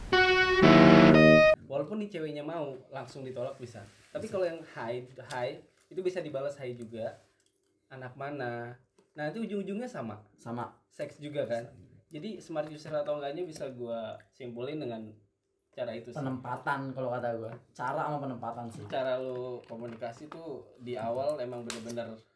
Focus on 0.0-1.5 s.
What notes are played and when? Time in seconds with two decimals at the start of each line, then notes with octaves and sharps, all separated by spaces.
0.13 F#4
0.62 D#2 F#3 E4
1.15 D#5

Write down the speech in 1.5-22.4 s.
Walaupun nih ceweknya mau langsung ditolak bisa. Tapi kalau yang high high itu bisa dibalas high juga. Anak mana? Nah, itu ujung-ujungnya sama. Sama Seks juga kan? Jadi smart user atau enggaknya bisa gua simpulin dengan cara itu sih. penempatan kalau kata gua. Cara sama penempatan sih. Cara lu komunikasi tuh di awal emang bener-bener